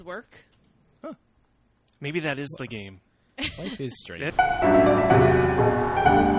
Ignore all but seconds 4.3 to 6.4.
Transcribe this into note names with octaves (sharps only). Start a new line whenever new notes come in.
F#5
A1 G2 F#3 E5
E5
D5
E5
E2 C3 F#3 F#5
E1 E2 B2
G5
E1 D2 D3 G3 F#5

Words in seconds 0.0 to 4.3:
work. Huh. Maybe that is the game. Life is strange.